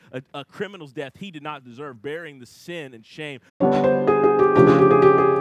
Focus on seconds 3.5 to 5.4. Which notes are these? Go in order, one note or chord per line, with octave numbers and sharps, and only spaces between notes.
D3 G3 B3 D4 C#5
C5
G#4
G#4
G4
C#3 F3 A3 D4 G4
G#4
G4
G#4
G4
G#4